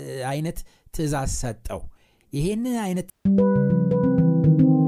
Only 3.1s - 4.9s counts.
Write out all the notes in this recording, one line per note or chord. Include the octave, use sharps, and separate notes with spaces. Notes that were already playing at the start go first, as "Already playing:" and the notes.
G3
B4
C#3
F3
B4
C4
E3
D#3
C4